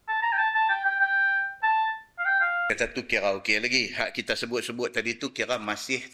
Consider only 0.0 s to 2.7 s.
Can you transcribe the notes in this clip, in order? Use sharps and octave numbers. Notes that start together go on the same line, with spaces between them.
A5
A#5
G5
A5
A5
G5
G5
G5
A5
F5
G5
F5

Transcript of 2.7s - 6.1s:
kata tu kira okey lagi. Hak kita sebut-sebut tadi tu kira masih